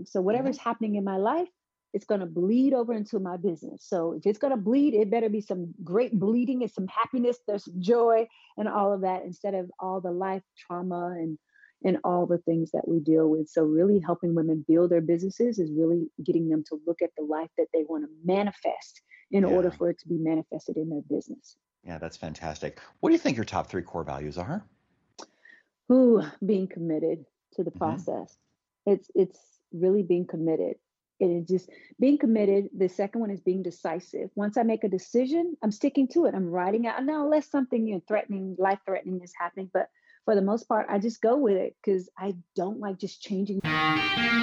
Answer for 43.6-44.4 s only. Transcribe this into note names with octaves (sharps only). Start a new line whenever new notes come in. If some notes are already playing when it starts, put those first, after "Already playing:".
D#3
G4
A#3